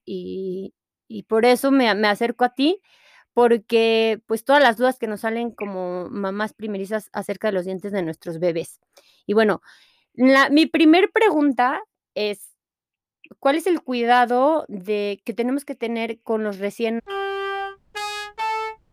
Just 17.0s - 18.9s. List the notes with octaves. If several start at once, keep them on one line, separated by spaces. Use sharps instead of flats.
G4
G#4
A4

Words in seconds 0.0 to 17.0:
y, por eso me, acerco a ti, porque pues todas las dudas que nos salen como mamás primerizas acerca de los dientes de nuestros bebés. Y bueno, mi primer pregunta es, ¿cuál es el cuidado de que tenemos que tener con los recién